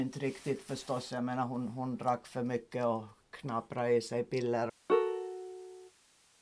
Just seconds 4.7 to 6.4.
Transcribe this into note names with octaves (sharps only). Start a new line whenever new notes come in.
F#4 A4 A#4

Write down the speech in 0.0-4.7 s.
inte riktigt förstås. Jag menar hon, hon drack för mycket och knaprade i sig piller